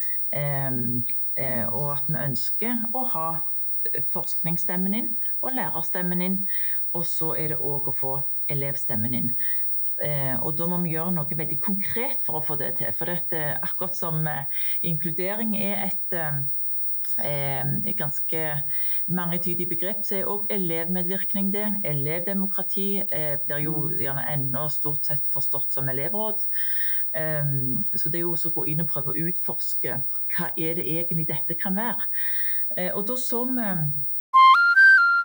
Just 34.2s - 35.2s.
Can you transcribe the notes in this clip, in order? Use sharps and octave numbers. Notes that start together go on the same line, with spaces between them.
C6
F6
G6
F6